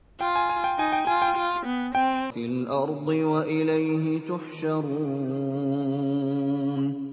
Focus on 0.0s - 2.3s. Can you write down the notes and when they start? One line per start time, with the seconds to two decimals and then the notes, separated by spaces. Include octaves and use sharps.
0.20 F4 G5
0.36 G#5
0.49 G#5
0.64 G5
0.78 D#4 G#5
0.93 G5
1.07 F4 G#5
1.22 G5
1.36 F4
1.65 B3
1.94 C4 G5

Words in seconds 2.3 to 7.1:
في الأرض وإليه تحشرون